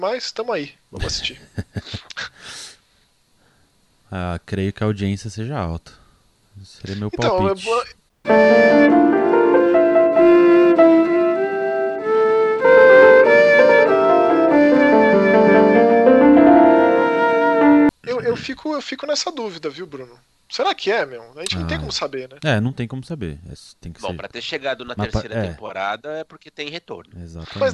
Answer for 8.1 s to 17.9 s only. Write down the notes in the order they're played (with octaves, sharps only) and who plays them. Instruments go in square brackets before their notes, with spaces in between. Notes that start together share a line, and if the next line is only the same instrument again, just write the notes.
[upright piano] A3 [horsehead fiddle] D5
[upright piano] A#3
D4
[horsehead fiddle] E4 [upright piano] F4
[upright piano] G4
[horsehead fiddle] F4
[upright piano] A#4
C5
E5
E5
[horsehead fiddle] F4 [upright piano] E5
[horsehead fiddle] E4 [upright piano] E5
[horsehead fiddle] F4
G4
A4
[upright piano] A#4 [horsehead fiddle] C5
[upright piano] A4
G4
A4
[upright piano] A#4 [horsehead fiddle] D5
[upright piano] C5
A#4
A4
[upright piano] G4 [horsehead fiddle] E5
[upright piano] F4
E4
[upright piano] D4 [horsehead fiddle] D5
[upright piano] C4
[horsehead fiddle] D5
[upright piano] A3
G3
A3
G3
A3
A#3
A#3
C4
D4
[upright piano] E4 [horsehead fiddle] A#4
[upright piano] F4
E4
D4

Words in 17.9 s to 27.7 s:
eu, eu fico, eu fico nessa dúvida, viu, Bruno? Será que é, meu? A gente não tem Ah. como saber, né? É, não tem como saber. É, tem que Bom, ser. pra ter chegado na Mas terceira é. temporada é porque tem retorno. Exatamente. Mas,